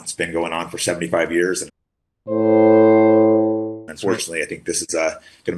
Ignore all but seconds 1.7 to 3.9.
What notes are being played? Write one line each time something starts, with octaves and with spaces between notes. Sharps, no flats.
A2 C5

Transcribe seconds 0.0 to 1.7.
it's been going on for 75 years. And